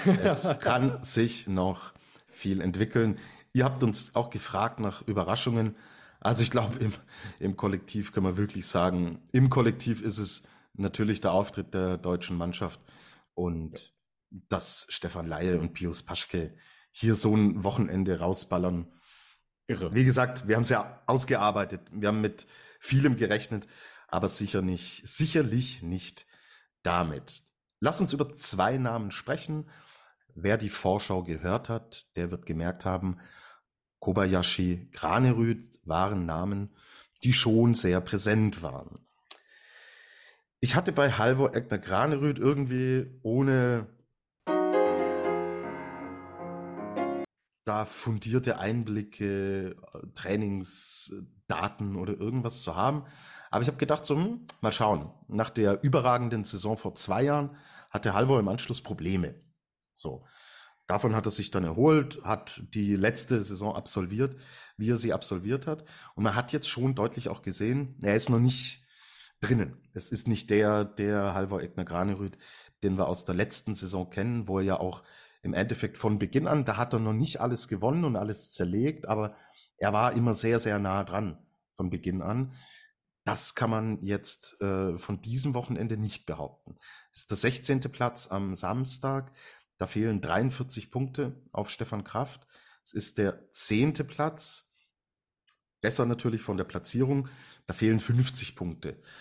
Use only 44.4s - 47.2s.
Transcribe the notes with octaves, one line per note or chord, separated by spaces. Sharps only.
F#3 D#4 F#4
G#4 C5
F2
F4 G#4
F3 F4 G#4
C#2
F#2
F3
G#2
C#4 F4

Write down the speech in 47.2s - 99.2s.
da fundierte Einblicke, Trainingsdaten oder irgendwas zu haben. Aber ich habe gedacht, so, hm, mal schauen. Nach der überragenden Saison vor zwei Jahren hatte Halvor im Anschluss Probleme. So. Davon hat er sich dann erholt, hat die letzte Saison absolviert, wie er sie absolviert hat. Und man hat jetzt schon deutlich auch gesehen, er ist noch nicht drinnen. Es ist nicht der, der Halvor Egner Granerüth, den wir aus der letzten Saison kennen, wo er ja auch im Endeffekt von Beginn an, da hat er noch nicht alles gewonnen und alles zerlegt, aber er war immer sehr, sehr nah dran von Beginn an. Das kann man jetzt äh, von diesem Wochenende nicht behaupten. Es ist der 16. Platz am Samstag. Da fehlen 43 Punkte auf Stefan Kraft. Es ist der zehnte Platz. Besser natürlich von der Platzierung. Da fehlen 50 Punkte